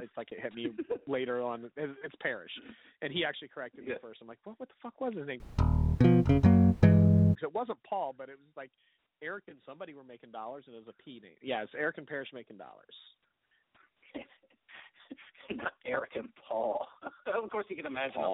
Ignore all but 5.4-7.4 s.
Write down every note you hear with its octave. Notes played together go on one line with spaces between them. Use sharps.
D#1
B2 F3
F1 C#3
F#2 F#3 A#3
G2 E3 G#3